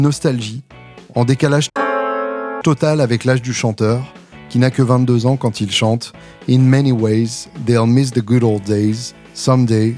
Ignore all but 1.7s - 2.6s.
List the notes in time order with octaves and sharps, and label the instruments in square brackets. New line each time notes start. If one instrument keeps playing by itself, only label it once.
[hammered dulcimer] A3 C4 C#4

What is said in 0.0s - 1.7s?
nostalgie, en décalage